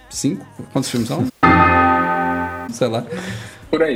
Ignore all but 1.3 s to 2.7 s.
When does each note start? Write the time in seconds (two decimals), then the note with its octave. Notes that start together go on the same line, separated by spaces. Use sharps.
1.43 F2 G4 D#6 A6 C7